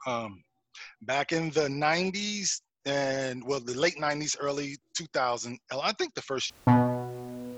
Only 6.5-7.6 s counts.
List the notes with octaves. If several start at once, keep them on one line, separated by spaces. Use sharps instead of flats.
B2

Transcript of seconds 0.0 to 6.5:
Um, back in the 90s, and well the late 90s early 2000 i think the first